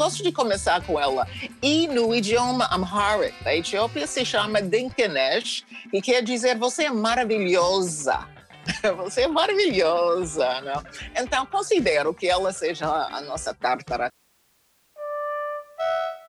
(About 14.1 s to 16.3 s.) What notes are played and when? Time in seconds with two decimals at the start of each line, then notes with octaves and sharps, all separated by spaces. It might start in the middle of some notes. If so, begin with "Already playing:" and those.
14.97 D5
15.79 E5 F#5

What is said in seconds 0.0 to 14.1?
gosto de começar com ela. E no idioma Amharic da Etiópia se chama Dinkenesh, que quer dizer você é maravilhosa. Você é maravilhosa, não? Então, considero que ela seja a nossa tartara,